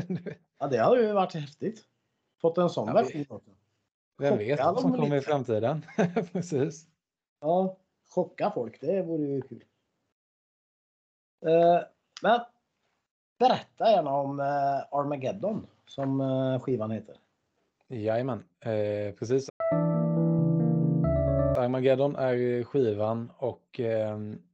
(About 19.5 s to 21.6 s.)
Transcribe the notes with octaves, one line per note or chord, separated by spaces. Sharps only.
E5
E3 D4 D5
A#3
E3
C#3
A#3
C#3
D2 E5
D5
C#3 C#5
D4 D5